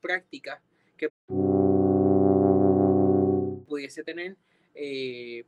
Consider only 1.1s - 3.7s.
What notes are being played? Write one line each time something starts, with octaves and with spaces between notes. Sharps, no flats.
G2 C3 F#4